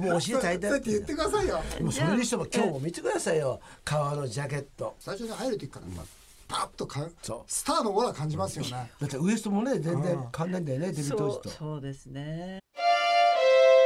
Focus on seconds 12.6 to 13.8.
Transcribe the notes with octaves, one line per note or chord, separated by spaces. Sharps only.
D5 F5
C5 E5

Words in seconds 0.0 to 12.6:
もう教えてあげてそうやって言ってくださいよ。もうそれにしても今日も見てくださいよ。革のジャケット。最初に入る時からパッとかそう。スターのオーラ感じますよね。だってウエストもね全然変わんないんだよねデビュー当時とそうですね。